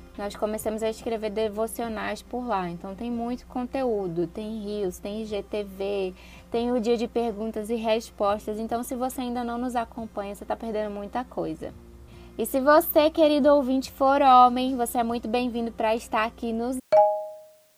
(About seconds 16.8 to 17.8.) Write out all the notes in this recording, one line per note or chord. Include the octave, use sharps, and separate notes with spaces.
D#5 G#5